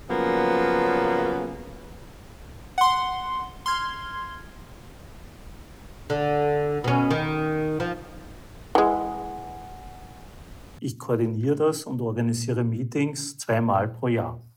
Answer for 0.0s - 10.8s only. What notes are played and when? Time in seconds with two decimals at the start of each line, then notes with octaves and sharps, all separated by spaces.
0.09 C#3 F3 F#3 A#3 B3
2.78 F#5 C6
3.66 C6 F6 G#6
6.10 D3
6.84 B2 C#4
7.11 D#3
7.80 F3
8.75 E3 G#3 F#5 G#5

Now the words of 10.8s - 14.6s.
Ich koordiniere das und organisiere Meetings zweimal pro Jahr.